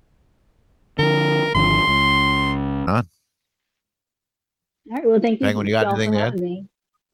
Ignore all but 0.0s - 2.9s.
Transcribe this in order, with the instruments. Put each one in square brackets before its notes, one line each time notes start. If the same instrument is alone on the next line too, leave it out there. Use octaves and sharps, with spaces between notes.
[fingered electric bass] D3 F3 [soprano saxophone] A#4
[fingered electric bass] G#1 D3 F3 [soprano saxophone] C6
[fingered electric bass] C#2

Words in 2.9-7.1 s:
on. All right. Well, thank you. Penguin, you got y'all anything to add? me.